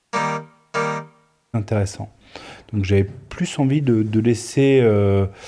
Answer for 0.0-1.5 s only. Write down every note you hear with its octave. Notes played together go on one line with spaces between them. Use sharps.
D#3 G3 A#3
D#3 G3 A#3